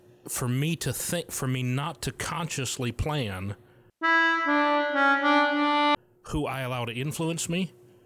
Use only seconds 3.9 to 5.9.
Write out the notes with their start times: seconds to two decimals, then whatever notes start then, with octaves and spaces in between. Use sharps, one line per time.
4.03 E4
4.47 D4
4.92 C#4
5.22 D4
5.52 D4